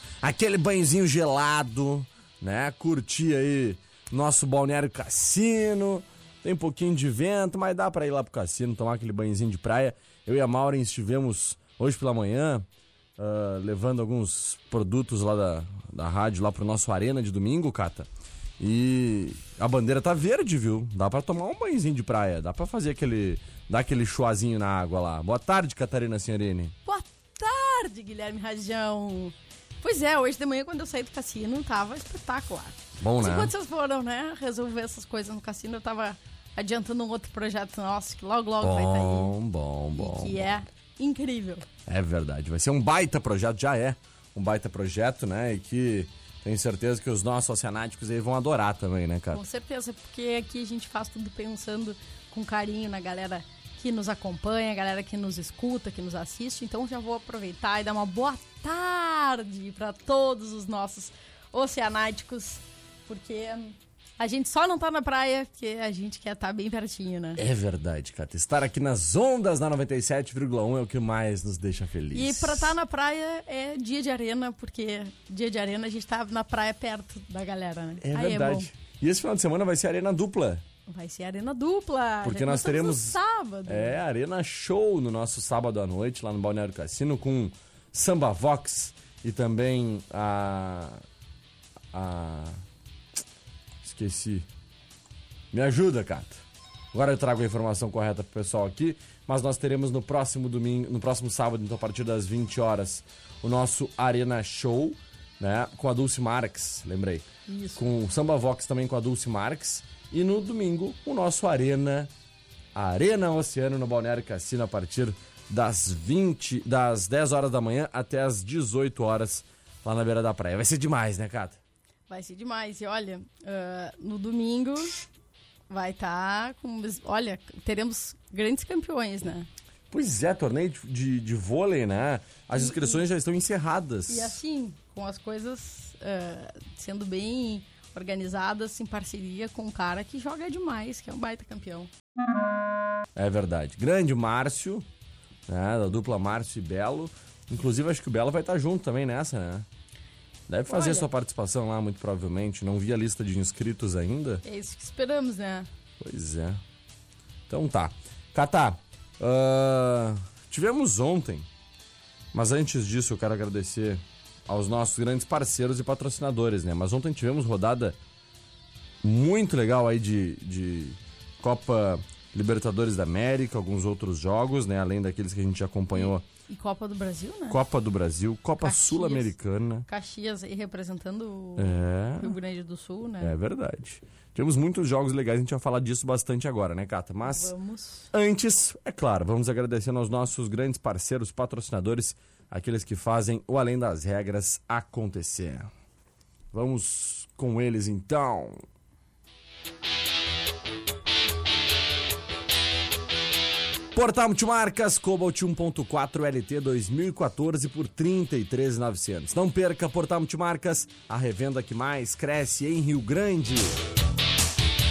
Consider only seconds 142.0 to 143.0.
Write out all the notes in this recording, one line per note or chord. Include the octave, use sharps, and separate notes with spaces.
B3
A#3
G#3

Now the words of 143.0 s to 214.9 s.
É verdade. Grande Márcio, né? Da dupla Márcio e Belo. Inclusive, acho que o Belo vai estar junto também nessa, né? Deve fazer Olha, sua participação lá, muito provavelmente. Não vi a lista de inscritos ainda. É isso que esperamos, né? Pois é. Então tá. Catá, uh, tivemos ontem Mas antes disso, eu quero agradecer aos nossos grandes parceiros e patrocinadores, né? Mas ontem tivemos rodada muito legal aí de, de Copa Libertadores da América, alguns outros jogos, né? Além daqueles que a gente acompanhou. E Copa do Brasil, né? Copa do Brasil, Copa. Sul-Americana. Caxias aí representando o É. Rio Grande do Sul, né? É verdade. Tivemos muitos jogos legais, a gente vai falar disso bastante agora, né, Cata? Mas Vamos. antes, é claro, vamos agradecendo aos nossos grandes parceiros, patrocinadores, aqueles que fazem o Além das Regras acontecer. Vamos com eles então. Portal Multimarcas Cobalt 1.4 LT 2014 por 33,900. Não perca Portal Multimarcas, a revenda que mais cresce em Rio Grande.